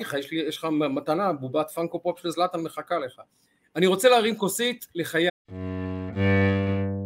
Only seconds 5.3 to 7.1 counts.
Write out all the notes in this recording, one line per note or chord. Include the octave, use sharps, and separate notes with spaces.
F#2
G2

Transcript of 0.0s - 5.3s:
לך, יש לך מתנה, בובת פאנקו פופ של זלאטן מחכה לך. אני רוצה להרים כוסית לחיי